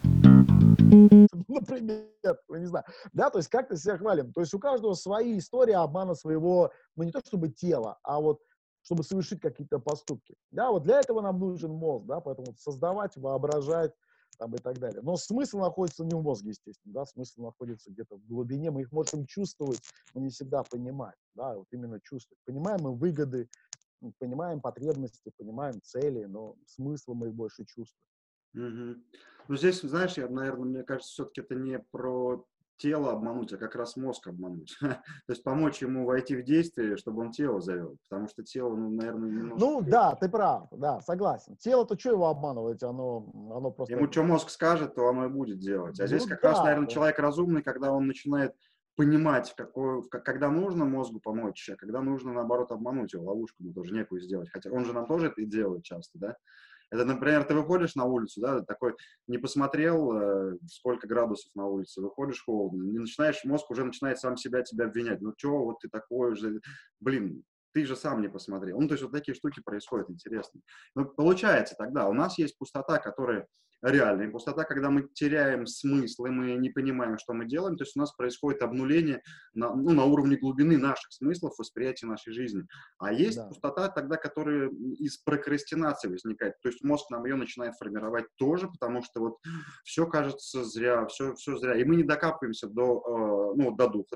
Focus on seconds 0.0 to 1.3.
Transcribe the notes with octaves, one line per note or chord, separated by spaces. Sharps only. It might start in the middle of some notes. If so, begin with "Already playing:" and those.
F1
C2
F#1
A1
A1
G#3
G#3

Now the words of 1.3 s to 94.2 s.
например, не знаю. Да, то есть как-то себя хвалим. То есть у каждого свои истории обмана своего, ну не то чтобы тела, а вот чтобы совершить какие-то поступки. Да, вот для этого нам нужен мозг, да, поэтому создавать, воображать, там и так далее. Но смысл находится не в мозге, естественно, да, смысл находится где-то в глубине, мы их можем чувствовать, но не всегда понимать, да, вот именно чувствовать. Понимаем мы выгоды, понимаем потребности, понимаем цели, но смысл мы их больше чувствуем. Угу. Ну, здесь, знаешь, я, наверное, мне кажется, все-таки это не про тело обмануть, а как раз мозг обмануть. То есть помочь ему войти в действие, чтобы он тело завел. Потому что тело, ну, наверное, немножко... Ну, да, ты прав, да, согласен. Тело-то что его обманывать? Оно, оно просто... Ему что мозг скажет, то оно и будет делать. А ну, здесь как да, раз, наверное, да. человек разумный, когда он начинает понимать, какой, когда нужно мозгу помочь, а когда нужно, наоборот, обмануть его, ловушку ему тоже некую сделать. Хотя он же нам тоже это и делает часто, да? Это, например, ты выходишь на улицу, да, такой не посмотрел, э, сколько градусов на улице, выходишь холодно, не начинаешь, мозг уже начинает сам себя тебя обвинять. Ну что, вот ты такой же, блин, ты же сам не посмотрел. Ну, то есть вот такие штуки происходят интересные. Ну, получается тогда, у нас есть пустота, которая реальная пустота, когда мы теряем смысл, и мы не понимаем, что мы делаем, то есть у нас происходит обнуление на, ну, на уровне глубины наших смыслов, восприятия нашей жизни. А есть да. пустота тогда, которая из прокрастинации возникает, то есть мозг нам ее начинает формировать тоже, потому что вот все кажется зря, все, все зря, и мы не докапываемся до, э, ну, до духа,